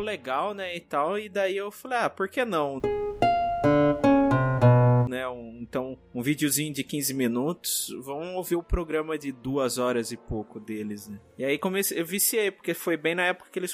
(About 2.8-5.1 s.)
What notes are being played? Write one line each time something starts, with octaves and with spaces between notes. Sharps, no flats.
G#4
F5
D3
C#4
C3
B2